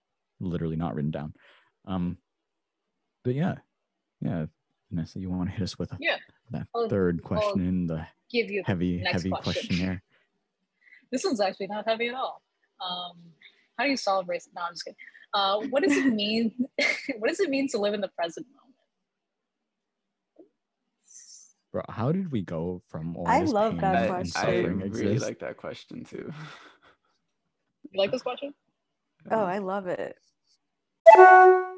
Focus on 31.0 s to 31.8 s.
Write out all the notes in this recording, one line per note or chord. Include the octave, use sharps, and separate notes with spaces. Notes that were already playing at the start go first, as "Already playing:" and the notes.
E5
A5
F#4